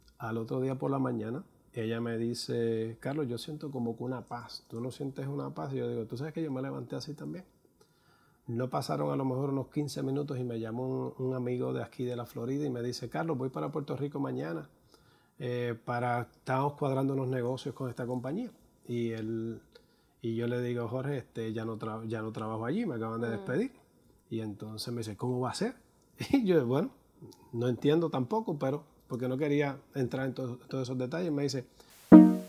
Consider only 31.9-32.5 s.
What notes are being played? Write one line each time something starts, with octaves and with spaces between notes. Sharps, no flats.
F#3 A#3 D#4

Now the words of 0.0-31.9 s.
Al otro día por la mañana, ella me dice, Carlos, yo siento como que una paz. ¿Tú no sientes una paz? Y yo digo, ¿tú sabes que yo me levanté así también? No pasaron a lo mejor unos 15 minutos y me llamó un, amigo de aquí de la Florida y me dice, Carlos, voy para Puerto Rico mañana eh, para, estamos cuadrando unos negocios con esta compañía. Y, él, y yo le digo, Jorge, este, ya, no ya no trabajo allí, me acaban de mm. despedir. Y entonces me dice, ¿cómo va a ser? Y yo, bueno, no entiendo tampoco, pero porque no quería entrar en todos esos detalles, me dice,